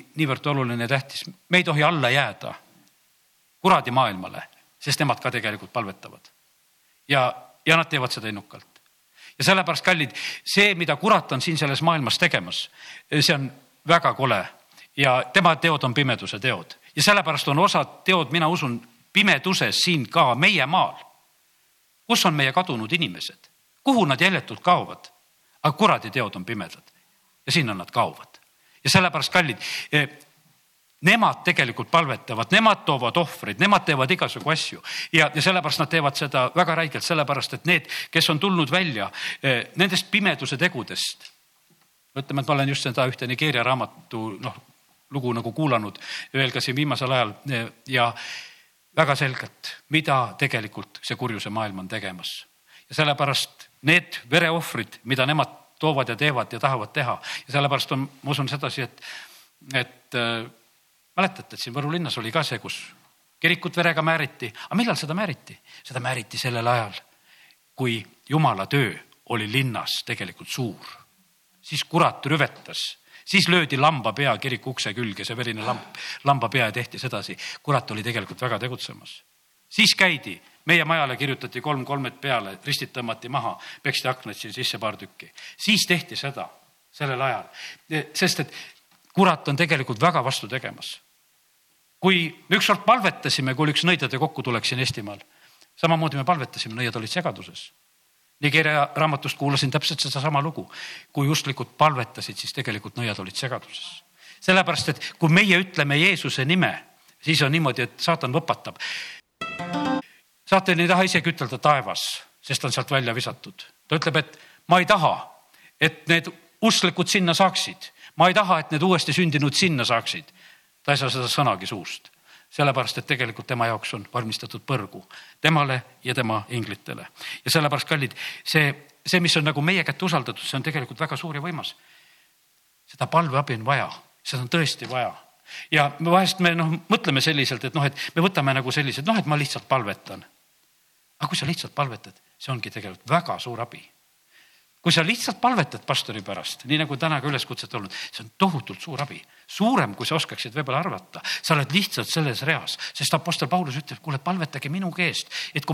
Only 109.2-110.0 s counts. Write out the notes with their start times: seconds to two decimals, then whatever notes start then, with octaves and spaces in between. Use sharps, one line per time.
109.41 E5
109.59 F3
109.73 D4
109.85 C4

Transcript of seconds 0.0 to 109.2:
niivõrd oluline ja tähtis, me ei tohi alla jääda kuradi maailmale, sest nemad ka tegelikult palvetavad. Ja, ja nad teevad seda innukalt. Ja sellepärast, kallid, see, mida kurat on siin selles maailmas tegemas, see on väga kole. Ja tema teod on pimeduse teod. Ja sellepärast on osad teod, mina usun, pimeduses siin ka meie maal. kus on meie kadunud inimesed, kuhu nad jäljetult kaovad? aga kuradi teod on pimedad. Ja sinna nad kaovad. Ja sellepärast, kallid, nemad tegelikult palvetavad, nemad toovad ohvreid, nemad teevad igasugu asju ja, ja sellepärast nad teevad seda väga räigelt, sellepärast et need, kes on tulnud välja eh, nendest pimeduse tegudest. ütleme, et ma olen just seda ühte Nigeeria raamatu noh, lugu nagu kuulanud veel ka siin viimasel ajal eh, ja väga selgelt, mida tegelikult see kurjuse maailm on tegemas. ja sellepärast need vereohvrid, mida nemad toovad ja teevad ja tahavad teha ja sellepärast on, ma usun sedasi, et, et eh, mäletate, et siin Võru linnas oli ka see, kus kirikut verega määriti, aga millal seda määriti? seda määriti sellel ajal, kui jumala töö oli linnas tegelikult suur. siis kurat rüvetas, siis löödi lamba pea kiriku ukse külge, see verine lamb, lamba pea ja tehti sedasi. kurat oli tegelikult väga tegutsemas. siis käidi, meie majale kirjutati kolm kolmet peale, ristid tõmmati maha, peksti aknad siin sisse paar tükki. siis tehti seda sellel ajal, sest et kurat on tegelikult väga vastu tegemas kui me ükskord palvetasime, kui oli üks nõidade kokkutulek siin Eestimaal, samamoodi me palvetasime, nõiad olid segaduses. Nigeeria raamatust kuulasin täpselt sedasama lugu. kui usklikud palvetasid, siis tegelikult nõiad olid segaduses. sellepärast, et kui meie ütleme Jeesuse nime, siis on niimoodi, et saatan võpatab.